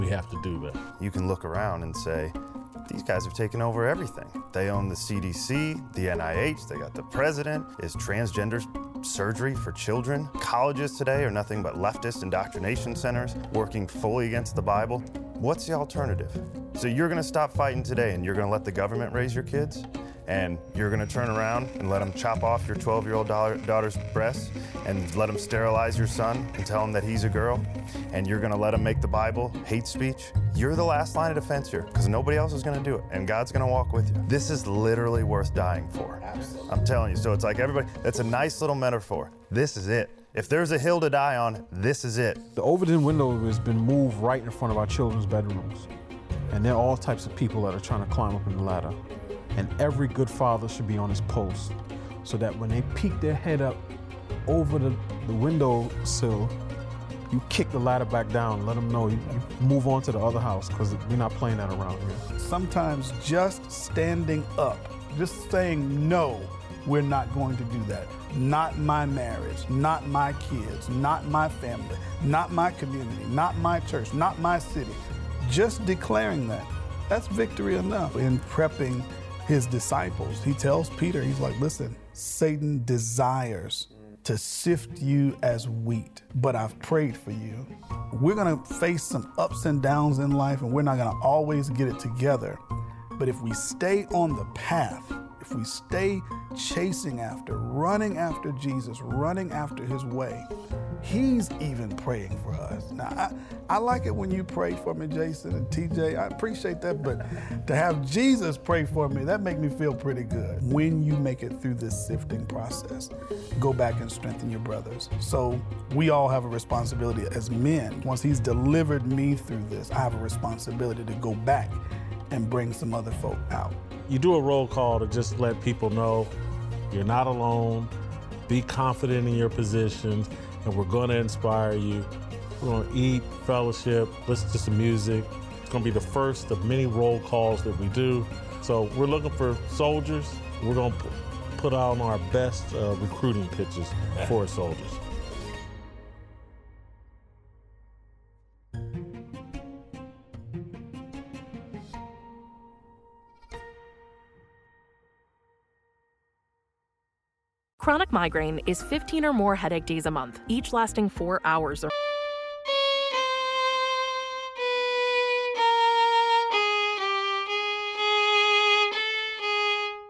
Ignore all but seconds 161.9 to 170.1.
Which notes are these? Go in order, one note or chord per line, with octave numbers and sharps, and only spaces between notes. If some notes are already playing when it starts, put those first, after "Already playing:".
Already playing: D5
C#5
C5
B4
A#4
G#4
G4
G#4
G#4
A4
G#4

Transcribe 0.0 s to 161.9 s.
we have to do that. You can look around and say, these guys have taken over everything. They own the CDC, the NIH, they got the president. Is transgender surgery for children? Colleges today are nothing but leftist indoctrination centers working fully against the Bible. What's the alternative? So you're gonna stop fighting today and you're gonna let the government raise your kids? and you're gonna turn around and let them chop off your 12 year old daughter's breasts and let them sterilize your son and tell him that he's a girl, and you're gonna let them make the Bible hate speech, you're the last line of defense here because nobody else is gonna do it, and God's gonna walk with you. This is literally worth dying for. Absolutely. I'm telling you. So it's like everybody, that's a nice little metaphor. This is it. If there's a hill to die on, this is it. The Overton window has been moved right in front of our children's bedrooms. And there are all types of people that are trying to climb up in the ladder. And every good father should be on his post so that when they peek their head up over the, the window sill, you kick the ladder back down, let them know you, you move on to the other house because we're not playing that around here. Sometimes just standing up, just saying no, we're not going to do that. Not my marriage, not my kids, not my family, not my community, not my church, not my city. Just declaring that, that's victory enough in prepping his disciples. He tells Peter, he's like, listen, Satan desires to sift you as wheat, but I've prayed for you. We're gonna face some ups and downs in life, and we're not gonna always get it together. But if we stay on the path, if we stay chasing after, running after Jesus, running after his way, he's even praying for us. Now, I, I like it when you pray for me, Jason and TJ. I appreciate that, but to have Jesus pray for me, that makes me feel pretty good. When you make it through this sifting process, go back and strengthen your brothers. So we all have a responsibility as men. Once he's delivered me through this, I have a responsibility to go back and bring some other folk out. You do a roll call to just let people know you're not alone, be confident in your positions, and we're going to inspire you. We're going to eat, fellowship, listen to some music. It's going to be the first of many roll calls that we do. So we're looking for soldiers. We're going to put on our best uh, recruiting pitches for soldiers. Chronic migraine is 15 or more headache days a month, each lasting four hours or